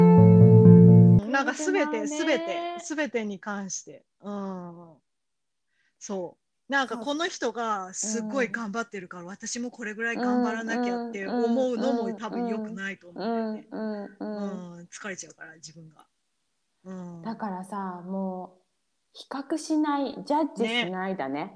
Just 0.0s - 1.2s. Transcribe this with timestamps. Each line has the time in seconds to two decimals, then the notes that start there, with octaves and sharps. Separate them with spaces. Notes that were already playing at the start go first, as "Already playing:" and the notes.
Already playing: F3 A4
0.18 A2
0.41 A#2
0.65 F3
0.88 A#2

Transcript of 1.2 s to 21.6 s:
うん、なんかすべてすべてねすべてに関して、うん、そう。なんかこの人がすごい頑張ってるから、私もこれぐらい頑張らなきゃって思うのも多分良くないと思うんだよね。うん、疲れちゃうから自分が、うん、だからさ、もう、比較しない、ジャッジしないだね。